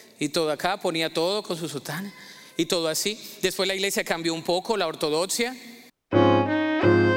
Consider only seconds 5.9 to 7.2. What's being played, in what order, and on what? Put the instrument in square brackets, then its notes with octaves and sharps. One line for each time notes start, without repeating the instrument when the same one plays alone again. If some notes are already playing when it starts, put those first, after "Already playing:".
[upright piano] G#2 F3 C4 F4 [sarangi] C#4
[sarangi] D#4
[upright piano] G#2 F3 C4 F4 [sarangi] C5